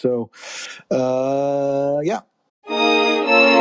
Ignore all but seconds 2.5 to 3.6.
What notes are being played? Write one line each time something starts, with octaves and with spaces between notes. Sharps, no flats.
A#3 D#4 G#4 D#6
A#3 C#4 F4 A4 E6